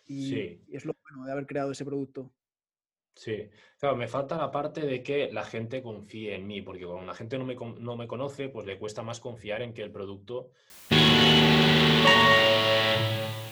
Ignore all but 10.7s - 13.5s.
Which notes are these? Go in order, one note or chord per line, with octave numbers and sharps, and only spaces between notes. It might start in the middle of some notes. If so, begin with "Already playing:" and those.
D#2 A2 F#4
C#5 A#5